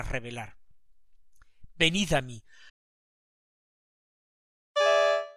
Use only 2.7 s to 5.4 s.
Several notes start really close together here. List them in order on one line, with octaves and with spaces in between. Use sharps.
D5 G#4 E5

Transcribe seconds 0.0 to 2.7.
revelar. Venid a mí,